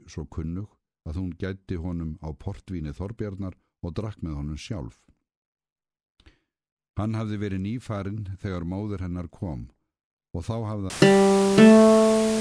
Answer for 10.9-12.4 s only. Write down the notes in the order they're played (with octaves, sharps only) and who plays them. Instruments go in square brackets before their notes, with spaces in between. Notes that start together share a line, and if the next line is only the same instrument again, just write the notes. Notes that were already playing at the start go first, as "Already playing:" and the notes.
[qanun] G3
A3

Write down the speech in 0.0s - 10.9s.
svo kunnug að hún gætti honum á portvíni Þorbjarnar og drakk með honum sjálf. Hann hafði verið nýfarinn þegar móður hennar kom og þá hafði